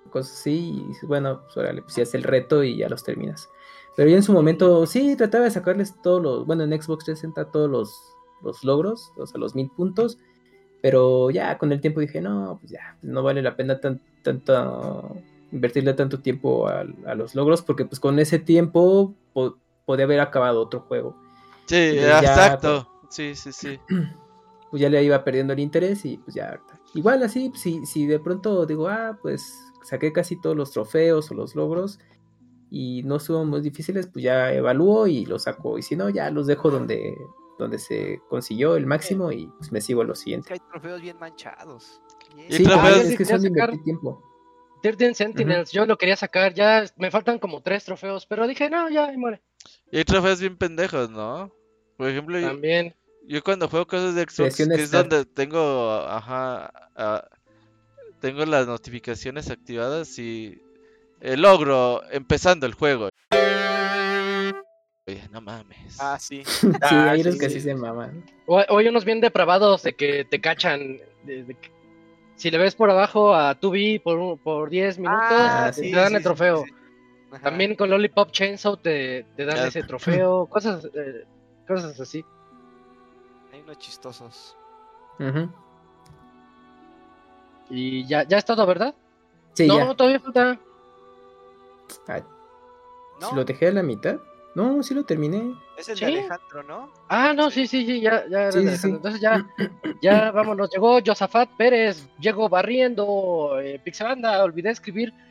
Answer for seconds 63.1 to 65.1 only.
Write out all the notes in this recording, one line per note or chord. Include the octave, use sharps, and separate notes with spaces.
G3 G4 G#4 C5 E5